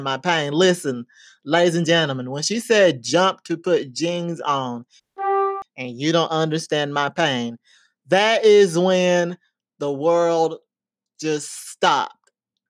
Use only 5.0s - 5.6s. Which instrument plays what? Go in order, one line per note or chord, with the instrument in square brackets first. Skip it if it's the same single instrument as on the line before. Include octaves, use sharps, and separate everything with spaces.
[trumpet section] G4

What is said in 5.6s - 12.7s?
and you don't understand my pain, that is when the world just stopped